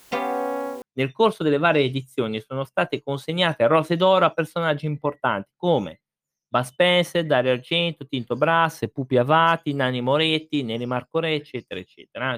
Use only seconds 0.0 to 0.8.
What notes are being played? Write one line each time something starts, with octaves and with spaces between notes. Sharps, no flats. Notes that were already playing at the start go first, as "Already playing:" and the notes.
B3 C#4 F4 G4